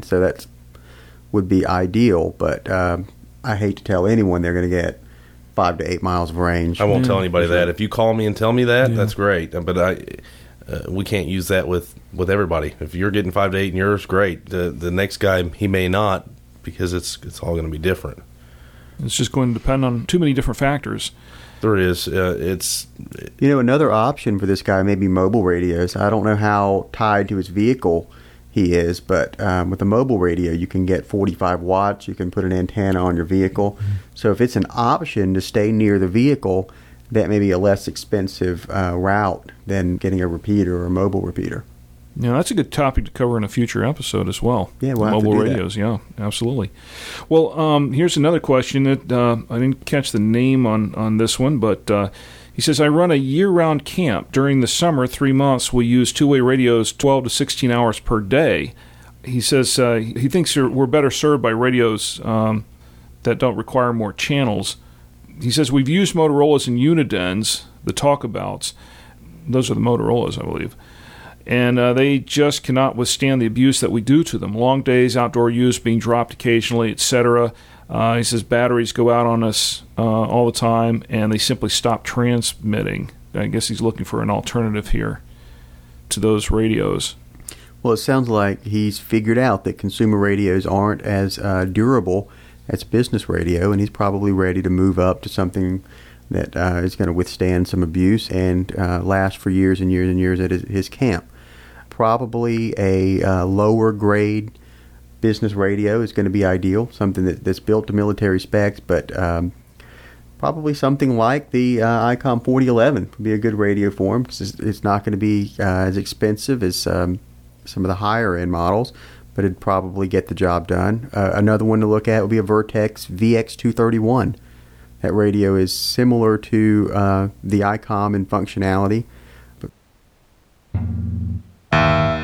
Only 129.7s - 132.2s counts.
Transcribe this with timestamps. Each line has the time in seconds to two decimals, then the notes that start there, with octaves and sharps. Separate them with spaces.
130.74 F2 A2 A#3
131.72 D1 G1 D#2 D#3 E5